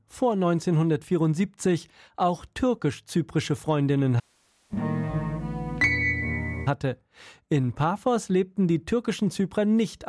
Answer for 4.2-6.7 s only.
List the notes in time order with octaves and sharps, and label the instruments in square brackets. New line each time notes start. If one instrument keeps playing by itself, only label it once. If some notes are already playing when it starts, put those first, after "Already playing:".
[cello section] A2 D#3 [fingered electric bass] G3 A#3
[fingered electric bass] A1 D3 E3
[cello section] B3
[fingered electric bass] E2 A#2 D4 [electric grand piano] B6 C#7
[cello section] D#2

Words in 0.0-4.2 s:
vor 1974 auch türkisch-zyprische Freundinnen